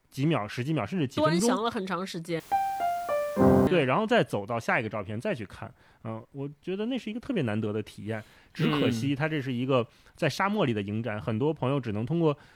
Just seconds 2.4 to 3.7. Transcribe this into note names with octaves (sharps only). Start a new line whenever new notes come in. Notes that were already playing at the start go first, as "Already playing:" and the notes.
G5
F5
D5
G1 F2 C3 G3 C5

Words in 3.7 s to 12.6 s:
对，然后再走到下一个照片再去看。嗯，我觉得那是一个特别难得的体验。只可惜，它这是一个在沙漠里的影展，很多朋友只能通过